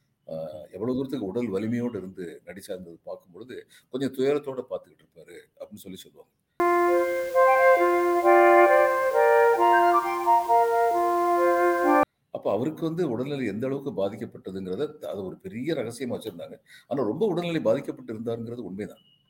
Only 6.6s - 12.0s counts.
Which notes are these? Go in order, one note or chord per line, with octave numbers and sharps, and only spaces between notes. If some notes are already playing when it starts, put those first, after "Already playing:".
Already playing: F4
C5
C5 F5
G5
F5
F4
F5
F4 D5 G5
C5
A#4 D5 G5
G5
F4 F5 A#5
G6
F6
D6
F4 G5 C6
G5
F5 A#5
C6
A#4 F5 A#5
F5
F4
C5
D4 D5 G5